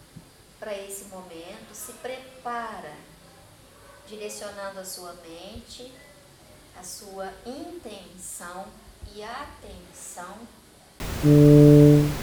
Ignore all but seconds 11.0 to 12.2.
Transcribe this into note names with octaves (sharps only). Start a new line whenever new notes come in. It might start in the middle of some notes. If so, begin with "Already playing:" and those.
D3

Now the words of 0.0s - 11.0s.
para esse momento, se prepara, direcionando a sua mente, a sua intenção e atenção